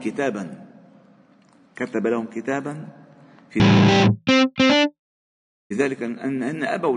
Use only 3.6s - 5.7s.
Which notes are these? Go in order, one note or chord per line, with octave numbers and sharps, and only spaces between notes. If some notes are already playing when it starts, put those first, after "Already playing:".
Already playing: A2 E3 G3
G4
C4
C4
D4